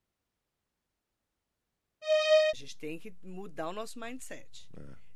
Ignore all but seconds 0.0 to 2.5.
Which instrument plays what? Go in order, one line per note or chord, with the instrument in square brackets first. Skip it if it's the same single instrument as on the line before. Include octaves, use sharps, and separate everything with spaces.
[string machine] D#5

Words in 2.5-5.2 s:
gente tem que mudar o nosso mindset. É.